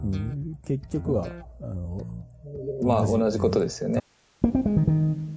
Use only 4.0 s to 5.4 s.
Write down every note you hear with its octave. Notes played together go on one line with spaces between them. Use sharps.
A#3
C4
G#3
D#3
D#3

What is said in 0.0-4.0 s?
ん結局は、あの、まあ同じことですよね。